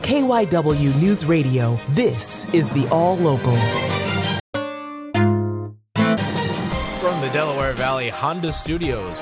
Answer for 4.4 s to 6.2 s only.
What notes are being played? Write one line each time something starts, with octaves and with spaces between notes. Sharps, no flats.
D4 C#5
G#2 F4
E3 A3 C4